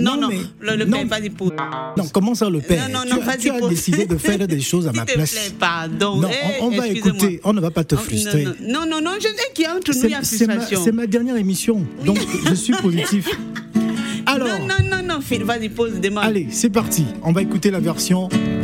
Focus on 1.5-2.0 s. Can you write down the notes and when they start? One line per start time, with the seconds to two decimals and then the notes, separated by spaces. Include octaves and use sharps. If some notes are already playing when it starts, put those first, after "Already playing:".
Already playing: D#3
1.58 C#3
1.72 C3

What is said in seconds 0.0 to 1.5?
Non, non, mais- le, le non, père, vas-y, pause.